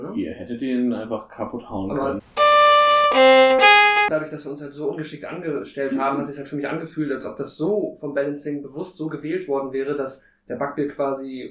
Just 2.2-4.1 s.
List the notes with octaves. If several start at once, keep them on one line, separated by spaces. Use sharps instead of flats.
D5
C4
G#4